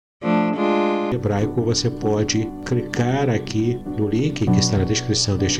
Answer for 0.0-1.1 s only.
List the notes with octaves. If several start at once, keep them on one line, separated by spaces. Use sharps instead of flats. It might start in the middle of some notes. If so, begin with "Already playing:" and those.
F3 A3 D4
G#3 D4 F4